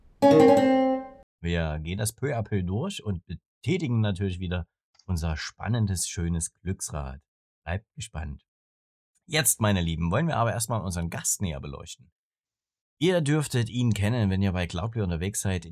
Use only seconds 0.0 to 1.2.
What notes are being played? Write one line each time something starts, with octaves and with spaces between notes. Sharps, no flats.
C#4
D#3
C4
C#4
C4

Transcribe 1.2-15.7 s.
Wir gehen das peu à peu durch und betätigen natürlich wieder unser spannendes, schönes Glücksrad. Bleibt gespannt. Jetzt, meine Lieben, wollen wir aber erstmal unseren Gast näher beleuchten. Ihr dürftet ihn kennen, wenn ihr bei Cloudplay unterwegs seid.